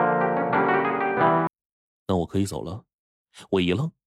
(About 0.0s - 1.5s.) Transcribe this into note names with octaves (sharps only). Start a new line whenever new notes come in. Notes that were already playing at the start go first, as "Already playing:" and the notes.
Already playing: D3 F3 A#3
G4
C#4
D3 G3 A#3 C#4 D4
F#4
G4
G#4
G4
E3 G3 B3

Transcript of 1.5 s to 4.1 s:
：“那我可以走了？”我一愣，